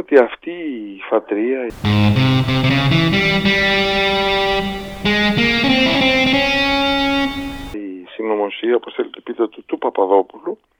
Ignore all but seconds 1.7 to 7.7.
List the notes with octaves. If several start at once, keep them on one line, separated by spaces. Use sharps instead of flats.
G#2
C3
C3
C3
C#3
E3
G3
G3
G#3
A#3
C#4
C4
E4
C#4
C4
C4
C#4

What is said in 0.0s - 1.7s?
ότι αυτή η φατρία,